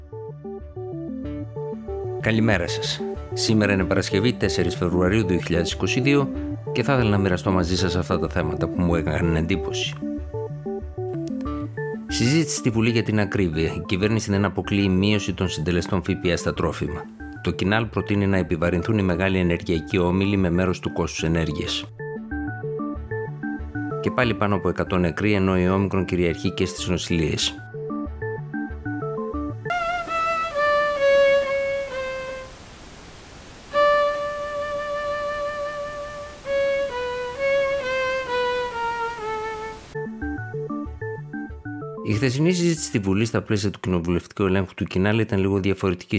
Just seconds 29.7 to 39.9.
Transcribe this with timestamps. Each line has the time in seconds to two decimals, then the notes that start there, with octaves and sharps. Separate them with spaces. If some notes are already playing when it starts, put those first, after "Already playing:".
Already playing: F5
30.08 E5
30.54 D5
31.00 C#5
31.45 C#5
31.91 C5
33.73 D5
34.19 D5
36.47 C#5
36.92 B4
37.38 C#5
37.83 C5
38.29 B4
38.75 A#4
39.20 A4